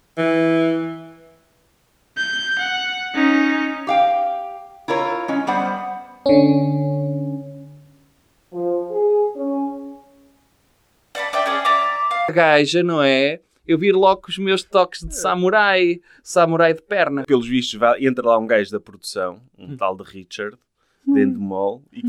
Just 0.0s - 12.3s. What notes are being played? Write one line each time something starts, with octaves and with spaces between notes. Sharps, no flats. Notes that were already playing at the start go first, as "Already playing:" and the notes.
E3
G6
F#5
C#4 D#4
G4 F5 G5
E4 F4 A#4 C#5
G#3 C#4
G3 B3 C5 F#5
D3 C#4
F3
G#4
C#4
D5 F#5 A5 B5
D4 D5 E5 G5
C#4 G#4 D5
D5 E5 A#5 D6
F5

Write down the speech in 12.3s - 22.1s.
gaja, não é? Eu vir logo com os meus toques de samurai, samurai de perna. pelos vistos, vai- entra lá um gajo da produção, um tal de Richard, dentro do mall, e que